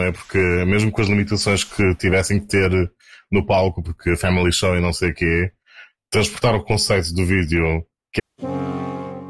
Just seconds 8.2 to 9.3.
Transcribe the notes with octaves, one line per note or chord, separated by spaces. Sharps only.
F#2 C#3 C4 C#4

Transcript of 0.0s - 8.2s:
é? Porque mesmo com as limitações que tivessem que ter no palco, porque Family Show e não sei o quê, transportar o conceito do vídeo, que